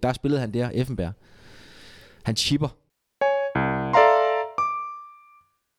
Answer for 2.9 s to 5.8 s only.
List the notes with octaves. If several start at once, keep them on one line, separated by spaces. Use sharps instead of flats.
C#5 G#5
C2
A4 D5 E5 F5 A#5 C6
D6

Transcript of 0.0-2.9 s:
Der spillede han der, Effenberg. Han chipper